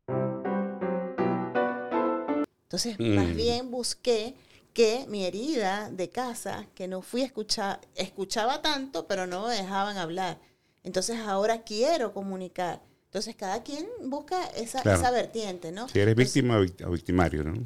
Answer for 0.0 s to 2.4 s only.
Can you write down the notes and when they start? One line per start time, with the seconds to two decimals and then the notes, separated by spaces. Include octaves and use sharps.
0.08 C3 G3 C4 E4 G4
0.45 G3 C4 F#4 B4
0.81 F#3 C4 G4
1.18 B2 F#3 B3 E4 G4
1.55 B3 F#4 B4 D5
1.91 B3 E4 A4 C5
2.28 D4 A4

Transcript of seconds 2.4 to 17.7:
Entonces, más mm. bien busqué que mi herida de casa, que no fui escuchar, escuchaba tanto, pero no me dejaban hablar. Entonces ahora quiero comunicar. Entonces cada quien busca esa, esa vertiente, ¿no? Si eres víctima o victimario, ¿no?